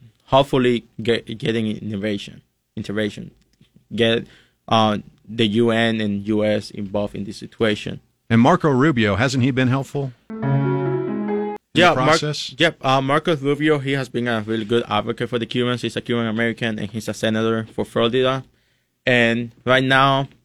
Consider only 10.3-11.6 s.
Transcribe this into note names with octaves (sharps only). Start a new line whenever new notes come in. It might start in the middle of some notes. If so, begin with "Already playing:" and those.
Already playing: A3
C#3
F#3
E4
G#3
G#4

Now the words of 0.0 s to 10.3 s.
hopefully get getting innovation, intervention, get uh, the UN and US involved in this situation. And Marco Rubio, hasn't he been helpful